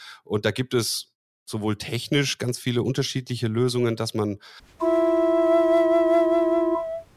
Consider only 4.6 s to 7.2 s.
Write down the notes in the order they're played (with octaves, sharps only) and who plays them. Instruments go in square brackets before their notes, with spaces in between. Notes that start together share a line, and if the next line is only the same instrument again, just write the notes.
[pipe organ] E4 F4 [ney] E5